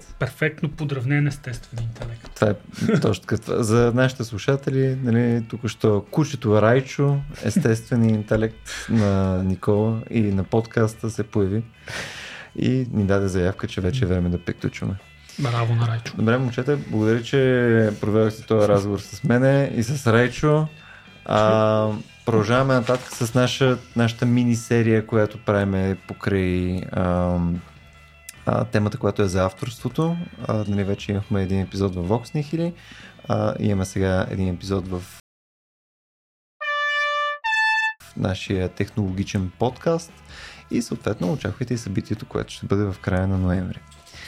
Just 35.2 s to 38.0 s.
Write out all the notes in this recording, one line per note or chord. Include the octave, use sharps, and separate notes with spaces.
D5
A5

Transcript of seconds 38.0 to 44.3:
нашия технологичен подкаст и съответно очаквайте и събитието, което ще бъде в края на ноември.